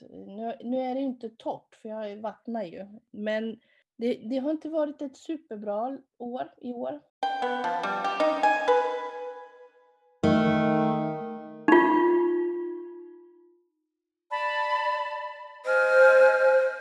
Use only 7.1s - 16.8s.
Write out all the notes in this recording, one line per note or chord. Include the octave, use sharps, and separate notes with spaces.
G5
B3
F3
G3
G4
D#4
G#5
B4
D#3 A3
D#4 F4
D5 A5 B5
C5 D#5 G#5 F6